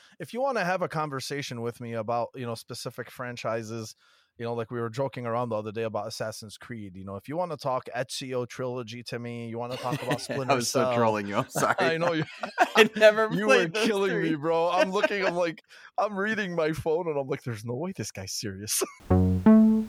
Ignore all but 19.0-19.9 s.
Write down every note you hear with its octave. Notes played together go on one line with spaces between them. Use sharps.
F#2
A3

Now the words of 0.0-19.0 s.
if you want to have a conversation with me about, you know, specific franchises, you know, like we were joking around the other day about Assassin's Creed. You know, if you want to talk Ezio trilogy to me, you want to talk about Splinter I was so trolling you. I'm sorry. I know you. I never. You were killing me, bro. I'm looking. I'm like, I'm reading my phone, and I'm like, "There's no way this guy's serious."